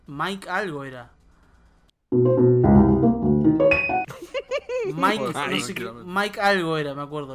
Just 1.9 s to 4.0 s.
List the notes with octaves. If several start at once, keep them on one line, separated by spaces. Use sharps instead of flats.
B2
C5
B2
C#2
C2
C2
A#3
D2
D#3
C#5
D#7
F#5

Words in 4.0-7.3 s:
Mike, Puede ser, no sé qué- tranquilamente. Mike algo era, me acuerdo.